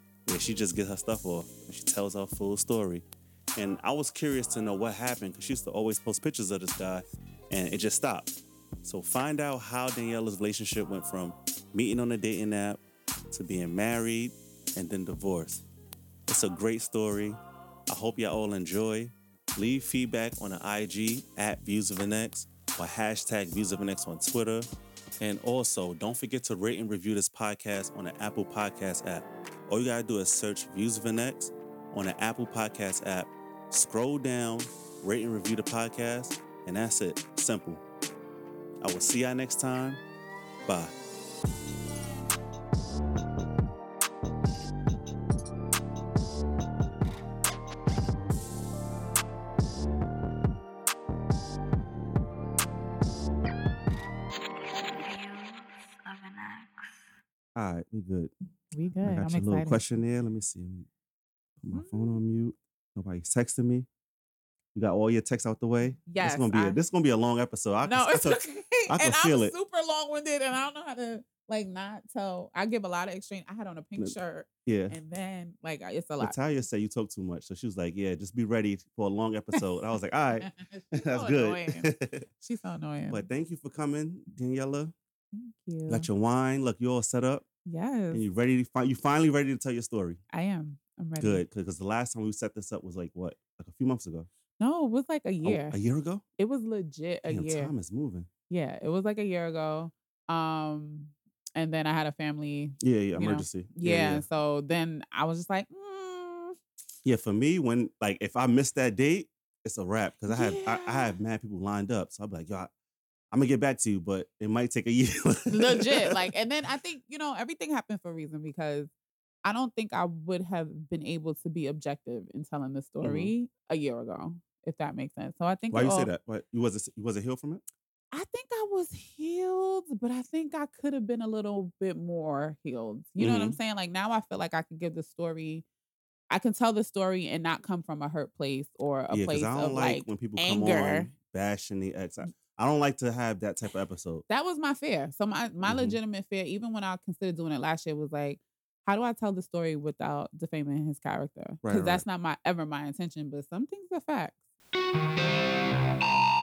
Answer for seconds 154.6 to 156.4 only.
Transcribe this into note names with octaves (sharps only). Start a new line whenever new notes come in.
F#4
D#3
G3 C5
C2
A5 A#5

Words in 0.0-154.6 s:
where she just gets her stuff off and she tells her full story. And I was curious to know what happened because she used to always post pictures of this guy and it just stopped. So find out how Daniela's relationship went from meeting on a dating app to being married and then divorced. It's a great story. I hope y'all all enjoy. Leave feedback on the IG at Views of an X or hashtag Views of an X on Twitter. And also, don't forget to rate and review this podcast on the Apple Podcast app. All you gotta do is search Views of an X on the Apple Podcast app. Scroll down, rate and review the podcast, and that's it. Simple. I will see y'all next time. Bye. All right, we good. We good. I got I'm your little questionnaire. Let me see. Put my phone on mm. mute. Nobody's texting me. You got all your texts out the way. Yes, this gonna be I- a, this gonna be a long episode. I, no, I it's took- okay. I can and feel I'm it. super long winded, and I don't know how to like not tell. I give a lot of extreme. I had on a pink shirt, yeah. and then like it's a lot. Natalia said you talk too much, so she was like, "Yeah, just be ready for a long episode." I was like, "All right, that's so good." annoying. She's so annoying. but thank you for coming, Daniela. Thank you. Got your wine. Look, you all set up, yes, and you ready to find. You finally ready to tell your story. I am. I'm ready. Good, because the last time we set this up was like what, like a few months ago. No, it was like a Oh, year. a year ago. It was legit a Damn, year. time is moving. Yeah, it was like a year ago. Um, and then I had a family. Yeah, yeah. Emergency. Yeah, so then I was just like, mm, Yeah, for me, when like if I miss that date, it's a wrap because I have I, I Yeah. have mad people lined up. So I'm like, yo, I, I'm gonna get back to you, but it might take a year. legit. Like, and then I think you know everything happened for a reason because I don't think I would have been able to be objective in telling the story a year ago, if that makes sense. So I think Mm-hmm. Why you say that? What you wasn't you wasn't healed from it? I think I was healed, but I think I could have been a little bit more healed. You know what Mm-hmm. I'm saying? Like now I feel like I can give the story. I can tell the story and not come from a hurt place or a yeah, place I don't of like like when people anger. come on bashing the ex. I, I don't like to have that type of episode. that was my fear. So my my Mhm. legitimate fear, even when I considered doing it last year, was like, how do I tell the story without defaming his character? Right, Because that's not my ever my intention. But some things are facts.